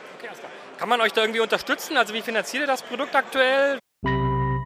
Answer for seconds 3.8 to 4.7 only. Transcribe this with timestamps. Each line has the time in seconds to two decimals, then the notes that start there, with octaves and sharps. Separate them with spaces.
4.03 B1 C3 B5 A#6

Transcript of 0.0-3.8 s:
Okay, alles klar. Kann man euch da irgendwie unterstützen? Also wie finanziert ihr das Produkt aktuell?